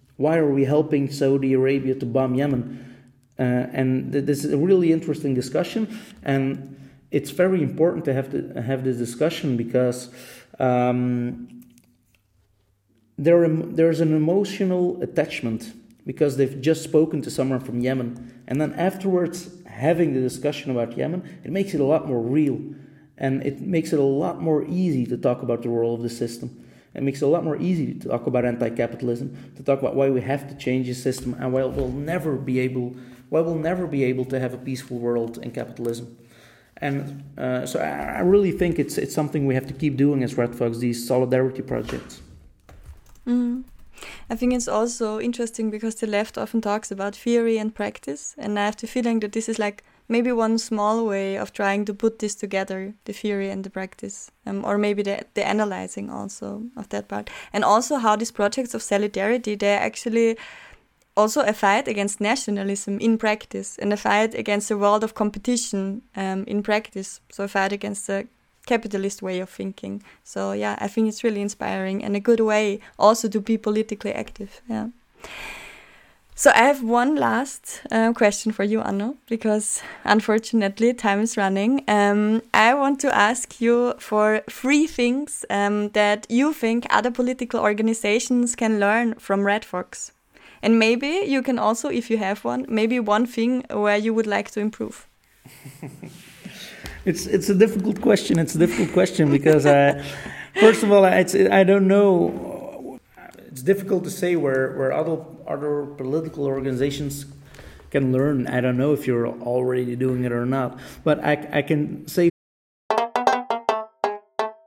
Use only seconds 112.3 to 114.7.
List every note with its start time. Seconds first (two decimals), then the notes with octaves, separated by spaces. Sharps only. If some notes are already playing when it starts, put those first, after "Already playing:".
112.90 A3
112.98 A#3
113.16 B3
113.27 C4
113.33 B3
113.50 A#3
113.69 A3
114.04 G#3
114.39 A3